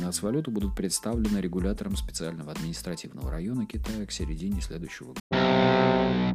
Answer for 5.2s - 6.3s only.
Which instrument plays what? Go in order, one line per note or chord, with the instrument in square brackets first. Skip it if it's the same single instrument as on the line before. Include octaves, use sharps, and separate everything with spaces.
[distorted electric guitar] B1 [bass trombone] C3